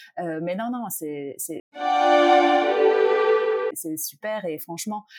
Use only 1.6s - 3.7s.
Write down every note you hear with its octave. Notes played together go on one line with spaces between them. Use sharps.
D4 F4 D5 F#5 G5
G4 A4 B4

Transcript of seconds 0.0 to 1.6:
Euh, mais non, non, c'est